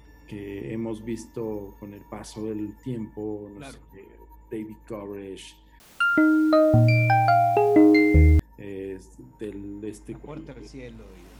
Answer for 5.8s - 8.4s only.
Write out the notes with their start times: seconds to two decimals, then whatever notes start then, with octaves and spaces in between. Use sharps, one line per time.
6.00 F6
6.18 D#4
6.53 D#5
6.74 A#2
6.88 D7
7.10 G5
7.28 F5
7.57 G#4
7.76 D#4
7.94 C7
8.14 D#2